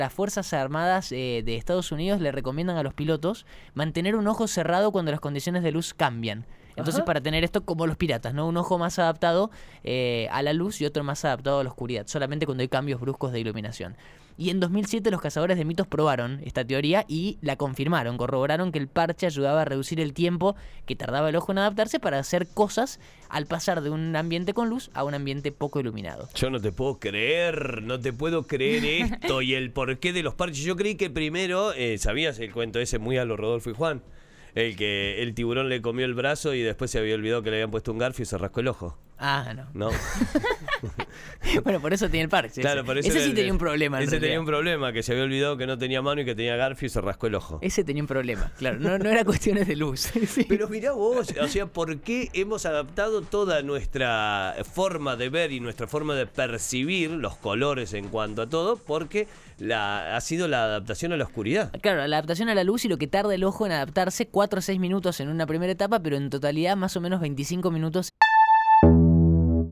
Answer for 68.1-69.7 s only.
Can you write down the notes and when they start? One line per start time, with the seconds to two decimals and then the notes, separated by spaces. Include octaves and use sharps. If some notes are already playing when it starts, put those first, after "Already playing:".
68.22 A5
68.83 E2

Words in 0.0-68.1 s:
Las Fuerzas Armadas eh, de Estados Unidos le recomiendan a los pilotos mantener un ojo cerrado cuando las condiciones de luz cambian. Entonces, Ajá. para tener esto como los piratas, ¿no? Un ojo más adaptado eh, a la luz y otro más adaptado a la oscuridad, solamente cuando hay cambios bruscos de iluminación. Y en 2007 los cazadores de mitos probaron esta teoría y la confirmaron, corroboraron que el parche ayudaba a reducir el tiempo que tardaba el ojo en adaptarse para hacer cosas al pasar de un ambiente con luz a un ambiente poco iluminado. Yo no te puedo creer, no te puedo creer esto y el porqué de los parches. Yo creí que primero, eh, ¿sabías el cuento ese muy a lo Rodolfo y Juan? El que el tiburón le comió el brazo y después se había olvidado que le habían puesto un garfio y se rascó el ojo. Ah, no. ¿No? bueno, por eso tiene el parche. Claro, ese. por eso Ese era sí el- tenía un problema. Ese tenía un problema, que se había olvidado que no tenía mano y que tenía garfio y se rascó el ojo. Ese tenía un problema, claro. No, no era cuestiones de luz. Sí. Pero mirá vos, o sea, ¿por qué hemos adaptado toda nuestra forma de ver y nuestra forma de percibir los colores en cuanto a todo? Porque la, ha sido la adaptación a la oscuridad. Claro, la adaptación a la luz y lo que tarda el ojo en adaptarse, 4 o 6 minutos en una primera etapa, pero en totalidad más o menos 25 minutos